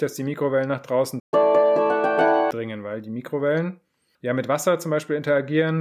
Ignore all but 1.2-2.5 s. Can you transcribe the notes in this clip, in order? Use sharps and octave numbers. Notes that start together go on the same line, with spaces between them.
A3 E4 D5
D5
A3 E4 E5
F#5
G5
A3 E4 F#5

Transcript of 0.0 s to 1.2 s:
dass die Mikrowellen nach draußen